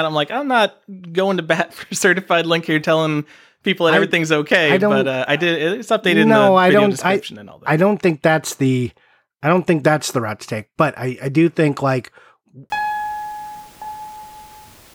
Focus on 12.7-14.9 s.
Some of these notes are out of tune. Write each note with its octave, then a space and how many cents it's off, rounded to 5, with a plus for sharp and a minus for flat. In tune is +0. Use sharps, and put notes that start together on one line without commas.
G#5 +25
G#5 +45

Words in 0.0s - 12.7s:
I'm like, I'm not going to bat for certified link here telling people that I- everything's okay. I don't- but uh, I did. It's updated in No, the I don't- description and all that. I don't think that's the I don't think that's the route to take. But I, I do think like